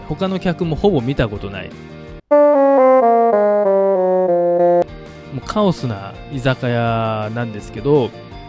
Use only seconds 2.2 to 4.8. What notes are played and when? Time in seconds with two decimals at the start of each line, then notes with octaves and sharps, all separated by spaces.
2.31 D4
2.54 C#4
2.78 C4
3.02 A#3
3.32 G#3
3.65 G3
3.95 F#3
4.28 F3
4.59 F3